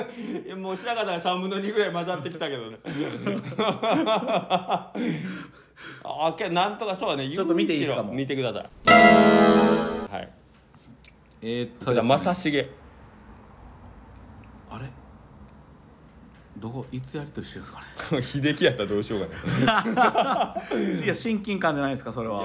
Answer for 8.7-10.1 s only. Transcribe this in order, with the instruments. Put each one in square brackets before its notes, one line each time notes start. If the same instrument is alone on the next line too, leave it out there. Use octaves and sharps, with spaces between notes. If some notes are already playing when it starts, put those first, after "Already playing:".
[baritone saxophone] E2 [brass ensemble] G#3 A3 [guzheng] E5 F5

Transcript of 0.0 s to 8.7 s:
もう白髪が3分の2ぐらい混ざってきたけどね。あけどなんとかそうだね。ちょっと見ていいですか見てください。